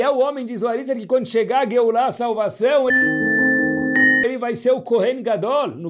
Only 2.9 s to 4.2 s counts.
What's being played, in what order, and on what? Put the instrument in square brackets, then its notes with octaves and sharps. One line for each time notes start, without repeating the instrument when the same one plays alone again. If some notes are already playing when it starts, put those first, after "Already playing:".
Already playing: [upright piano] C4 [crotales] A6
[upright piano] D#3
A3
C4
D#3
C4
[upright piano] C4 [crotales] A#6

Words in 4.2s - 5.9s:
ele vai ser o Kohen Gadol no